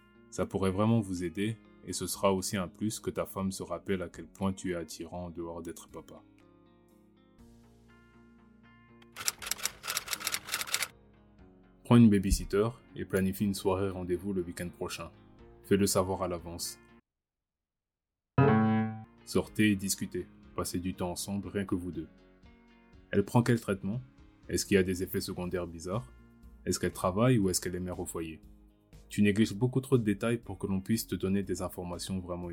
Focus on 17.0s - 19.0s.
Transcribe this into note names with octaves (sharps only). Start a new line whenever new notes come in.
C#3
A3
A2